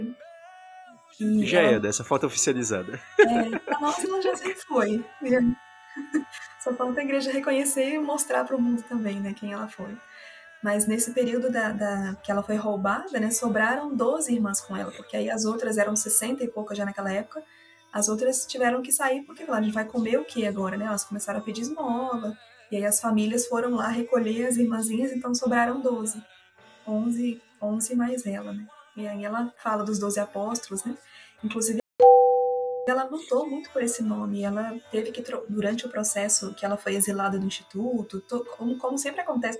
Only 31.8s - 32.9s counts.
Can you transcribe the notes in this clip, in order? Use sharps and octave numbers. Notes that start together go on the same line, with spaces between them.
B4 G5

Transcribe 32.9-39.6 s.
ela lutou muito por esse nome. Ela teve que, durante o processo que ela foi exilada do instituto, como, como sempre acontece